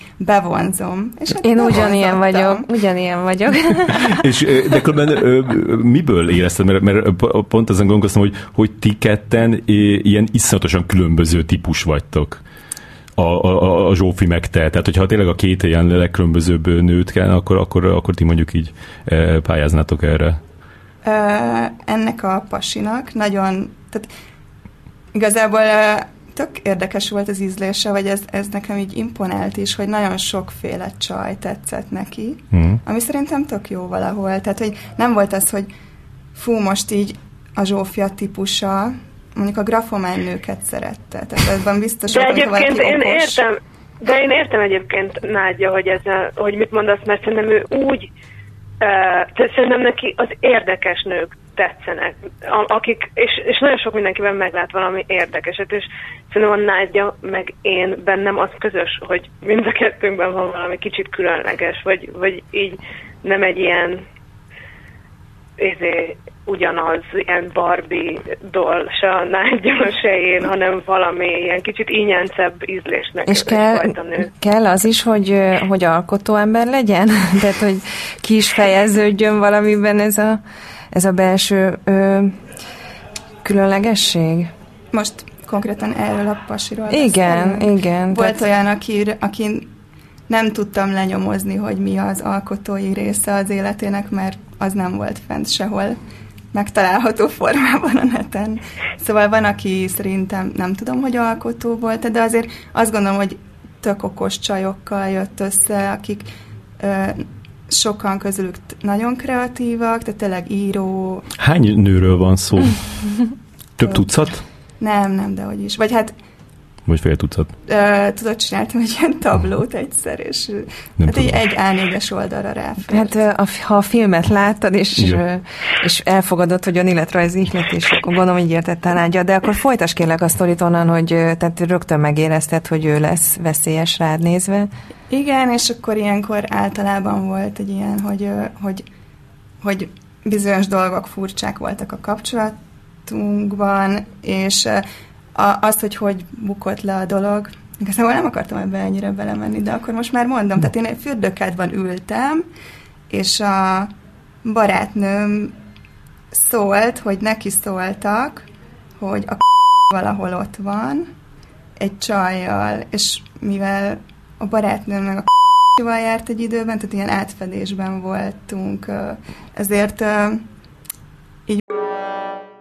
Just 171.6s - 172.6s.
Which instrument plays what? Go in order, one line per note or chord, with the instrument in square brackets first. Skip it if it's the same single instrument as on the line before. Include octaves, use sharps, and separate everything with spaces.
[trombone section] B1 G3 [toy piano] G#4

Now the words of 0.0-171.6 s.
bevonzom. És hát Én ugyanilyen vagyok, ugyanilyen vagyok. és de különben miből érezted? Mert, mert pont ezen gondolkoztam, hogy, hogy ti ketten ilyen iszonyatosan különböző típus vagytok a, a, a Zsófi meg te. Tehát, hogyha tényleg a két ilyen legkülönbözőbb nőt kell, akkor, akkor, akkor ti mondjuk így pályáznátok erre. Ö, ennek a pasinak nagyon, tehát Igazából tök érdekes volt az ízlése, vagy ez, ez nekem így imponált is, hogy nagyon sokféle csaj tetszett neki, mm. ami szerintem tök jó valahol. Tehát, hogy nem volt az, hogy fú, most így a Zsófia típusa, mondjuk a grafomán nőket szerette. Tehát ebben biztos De egyébként én okos. értem, de én értem egyébként Nádja, hogy, ez a, hogy mit mondasz, mert szerintem ő úgy, uh, szerintem neki az érdekes nők tetszenek, akik, és, és nagyon sok mindenkiben meglát valami érdekeset, és szerintem a Nádja meg én bennem az közös, hogy mind a kettőnkben van valami kicsit különleges, vagy, vagy így nem egy ilyen ezé, ugyanaz, ilyen Barbie doll, se a Nádja, se én, hanem valami ilyen kicsit ínyencebb ízlésnek. És kell, kell az is, hogy, hogy alkotó ember legyen? Tehát, hogy ki is fejeződjön valamiben ez a ez a belső ö, különlegesség? Most konkrétan erről a pasiról Igen, beszélünk. igen. Volt tehát... olyan, aki, aki nem tudtam lenyomozni, hogy mi az alkotói része az életének, mert az nem volt fent sehol megtalálható formában a neten. Szóval van, aki szerintem nem tudom, hogy alkotó volt, de azért azt gondolom, hogy tök okos csajokkal jött össze, akik ö, sokan közülük nagyon kreatívak, tehát tényleg író. Hány nőről van szó? Több tucat? Nem, nem, de hogy is. Vagy hát vagy fél tucat? Uh, tudod, csináltam egy ilyen tablót egyszer, és Nem hát egy, egy A4-es oldalra ráfért. Hát a, ha a filmet láttad, és, Igen. és elfogadod, hogy a életrajzi ihletés, akkor gondolom, hogy értettel ágya, de akkor folytas kérlek a sztorit onnan, hogy tehát rögtön megérezted, hogy ő lesz veszélyes rád nézve. Igen, és akkor ilyenkor általában volt egy ilyen, hogy, hogy, hogy bizonyos dolgok furcsák voltak a kapcsolatunkban, és a, azt, hogy hogy bukott le a dolog, igazából nem akartam ebbe ennyire belemenni, de akkor most már mondom, tehát én egy fürdőkádban ültem, és a barátnőm szólt, hogy neki szóltak, hogy a valahol ott van, egy csajjal, és mivel a barátnőm meg a val járt egy időben, tehát ilyen átfedésben voltunk, ezért így